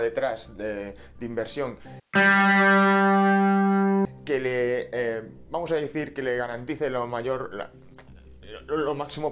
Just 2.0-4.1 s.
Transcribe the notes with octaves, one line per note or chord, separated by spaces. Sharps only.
G3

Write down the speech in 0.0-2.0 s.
detrás de, inversión